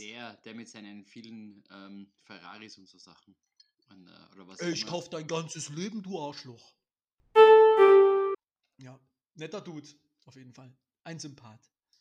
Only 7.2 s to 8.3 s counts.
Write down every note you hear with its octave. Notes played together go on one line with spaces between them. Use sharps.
A4
G4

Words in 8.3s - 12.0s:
Ja, netter Dude, auf jeden Fall. Ein Sympath.